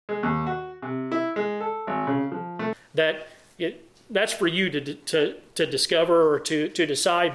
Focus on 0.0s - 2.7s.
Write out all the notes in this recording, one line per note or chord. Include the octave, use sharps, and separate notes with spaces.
G#3
D#2
F#4
C3
E4
G#3
A4
G#1
C#3
F3
A3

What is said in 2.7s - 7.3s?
That it, that's for you to, to, to discover or to, to decide.